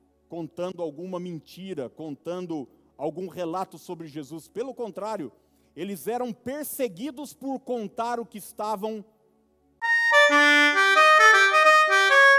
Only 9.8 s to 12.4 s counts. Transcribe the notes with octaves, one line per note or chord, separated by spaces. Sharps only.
A#5
D5
D4
G4
D#5
A4
G4
D#5
D#5
G4
C#5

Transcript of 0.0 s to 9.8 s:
contando alguma mentira, contando algum relato sobre Jesus. Pelo contrário, eles eram perseguidos por contar o que estavam